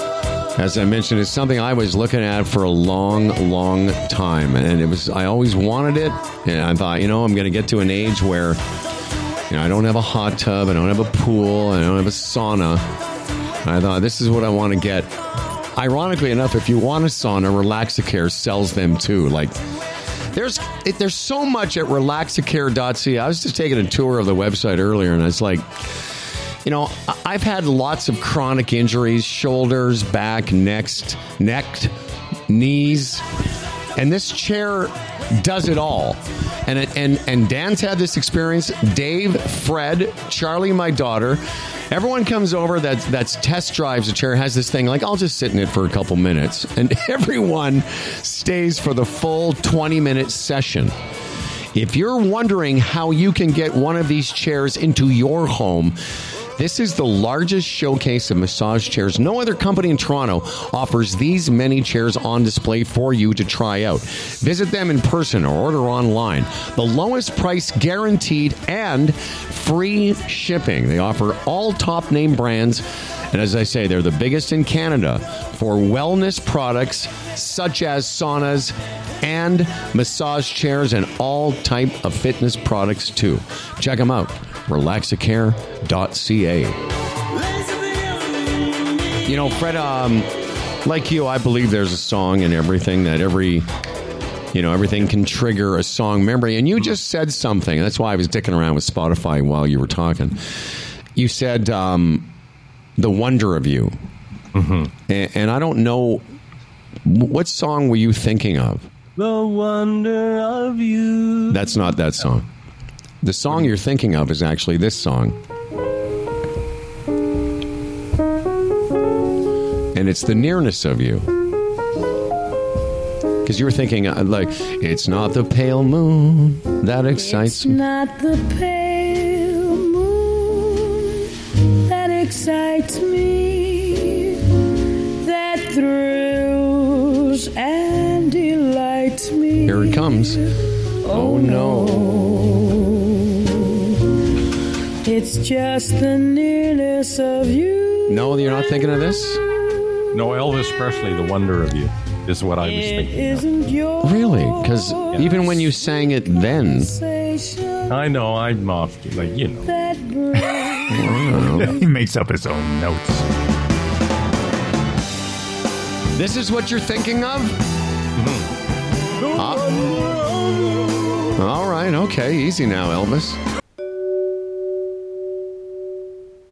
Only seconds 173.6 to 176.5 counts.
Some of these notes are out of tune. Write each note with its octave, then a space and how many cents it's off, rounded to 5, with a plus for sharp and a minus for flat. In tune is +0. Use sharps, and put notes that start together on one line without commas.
F#4 +15 D5 +0